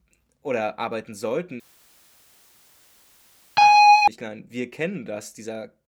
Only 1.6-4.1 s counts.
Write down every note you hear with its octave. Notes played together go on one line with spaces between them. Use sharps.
G#5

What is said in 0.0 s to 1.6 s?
oder arbeiten sollten.